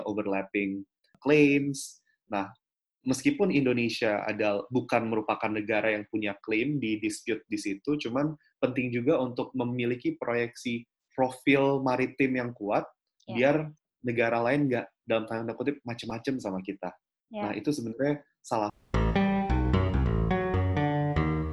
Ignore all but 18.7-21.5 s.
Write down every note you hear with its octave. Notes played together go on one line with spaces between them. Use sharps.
A1
G3
B1
F#2
C2
A1
F#3
F#2
D3
D#2